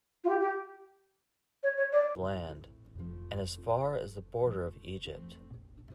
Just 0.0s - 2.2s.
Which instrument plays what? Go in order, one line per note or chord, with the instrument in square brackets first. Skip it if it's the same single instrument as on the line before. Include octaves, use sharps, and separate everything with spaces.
[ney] F4
G4
G4
C#5
C#5
D5